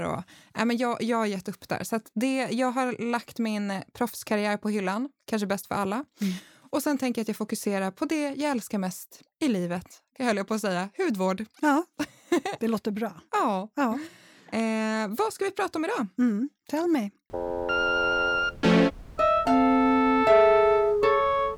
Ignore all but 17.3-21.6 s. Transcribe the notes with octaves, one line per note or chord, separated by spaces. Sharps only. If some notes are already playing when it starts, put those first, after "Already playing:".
F2
F6
D2 F3 A3 C#4
D#5 E5
C4 A4 F5
G#4 E5
A4 C#5